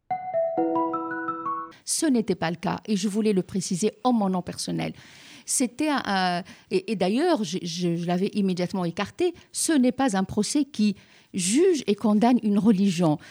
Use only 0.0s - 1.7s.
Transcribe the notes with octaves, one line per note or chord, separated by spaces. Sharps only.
F#5
E5
E4 B4 F#5
B5
E6
F#6
E6
C#6